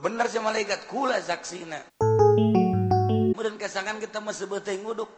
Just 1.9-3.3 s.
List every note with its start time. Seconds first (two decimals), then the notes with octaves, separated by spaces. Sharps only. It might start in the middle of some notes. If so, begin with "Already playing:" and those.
2.01 A2 A4
2.19 A2 G#4
2.38 A3
2.55 F#3 F#4
2.73 G#2
2.91 G#2 F#4
3.09 A3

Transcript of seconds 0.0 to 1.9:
bener sih malaikat kula saksina.